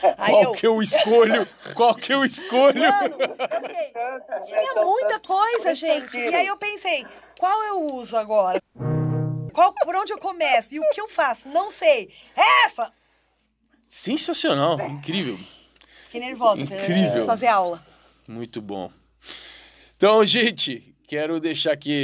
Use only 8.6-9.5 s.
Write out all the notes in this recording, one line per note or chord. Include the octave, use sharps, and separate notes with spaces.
B2 D#3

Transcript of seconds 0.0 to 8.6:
Aí Qual eu. que eu escolho? Qual que eu escolho? Mano, fiquei- tinha muita coisa, gente. E aí eu pensei, qual eu uso agora?